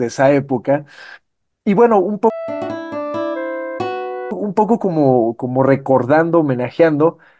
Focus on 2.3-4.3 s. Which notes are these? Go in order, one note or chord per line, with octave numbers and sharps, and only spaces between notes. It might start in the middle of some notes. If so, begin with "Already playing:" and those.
Already playing: E5
D4
F#4
E4
D4 D5
E4
C5
F#4 B4